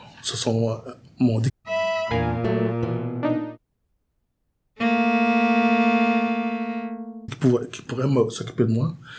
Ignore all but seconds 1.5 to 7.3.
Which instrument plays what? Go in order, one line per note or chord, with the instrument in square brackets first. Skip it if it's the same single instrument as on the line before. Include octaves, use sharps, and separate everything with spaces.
[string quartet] E5 B5
[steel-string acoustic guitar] E2 D4 [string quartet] A#2 [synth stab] A#4 F5 G#5
[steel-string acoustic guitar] F#3 A3
B2 E3
[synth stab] D4 D#4
[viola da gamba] A3 A#3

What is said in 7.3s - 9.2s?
qu'ils pouvaient, qu'ils pourraient s'occuper de moi.